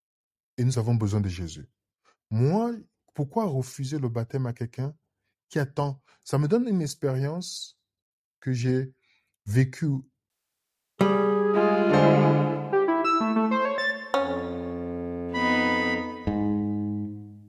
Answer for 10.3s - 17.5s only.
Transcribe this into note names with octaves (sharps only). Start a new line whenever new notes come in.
G3 G#4
G#3 F4
D3 D4 A4 C5
G4
E4
E6
A3
A3
C5
C#5
A6
F2 C#4
B3 D#4 B5
G#2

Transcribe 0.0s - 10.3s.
et nous avons besoin de Jésus. Moi, pourquoi refuser le baptême à quelqu'un qui attend? Ça me donne une expérience que j'ai vécue